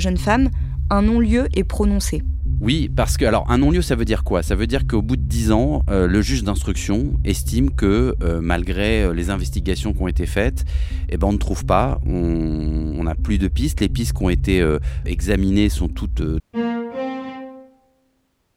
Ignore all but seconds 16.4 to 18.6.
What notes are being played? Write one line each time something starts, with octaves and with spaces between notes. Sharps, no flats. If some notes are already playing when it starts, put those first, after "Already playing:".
A#3
C4